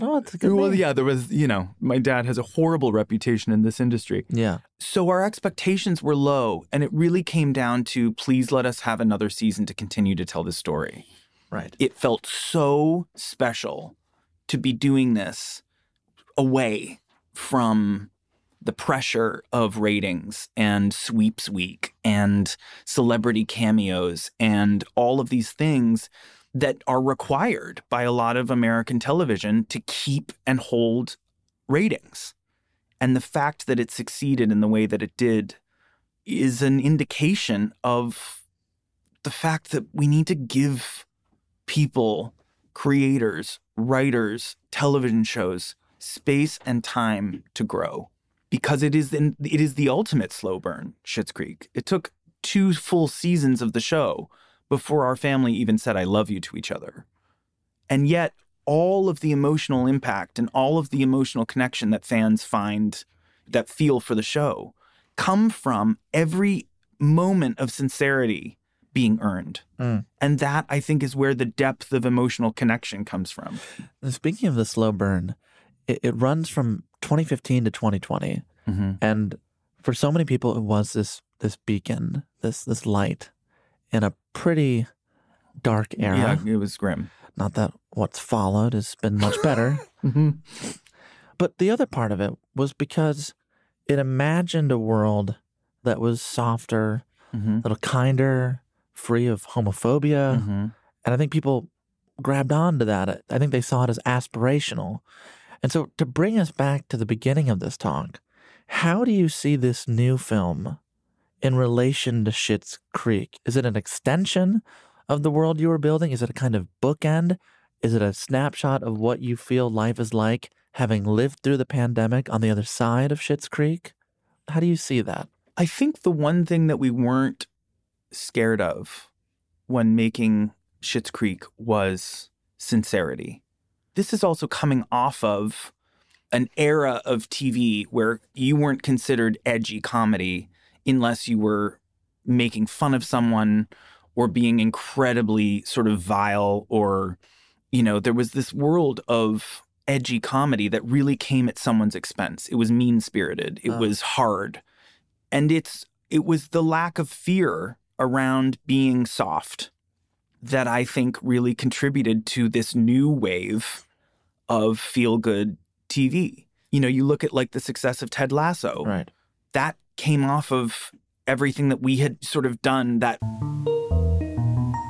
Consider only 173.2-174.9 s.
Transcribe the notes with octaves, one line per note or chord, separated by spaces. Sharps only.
A2
D3
A#4
E2
D#4
A#2
B2
A#5